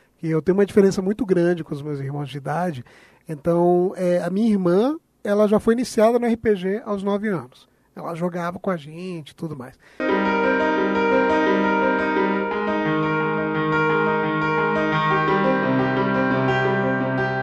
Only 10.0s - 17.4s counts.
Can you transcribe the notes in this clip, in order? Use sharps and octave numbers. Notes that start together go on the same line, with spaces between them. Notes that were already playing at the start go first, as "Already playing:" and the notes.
Already playing: C4 D#4 A#4
G3
A#4
C4
D#4
G3
A#4
C4
D#4
G3
A#4
C4
D#4
G3
A#4
G#3
D#4
D#3
A#4
G#3
D#4
D#3
A#4
G#3
D#4
D#3
A#4
G#3
D#4
D#3
G4
G3
C4
C3
G4
G3
C4
C3
G4
G3
C4
C3
G4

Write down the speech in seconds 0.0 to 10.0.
E eu tenho uma diferença muito grande com os meus irmãos de idade. Então, é, a minha irmã, ela já foi iniciada no RPG aos 9 anos. Ela jogava com a gente e tudo mais.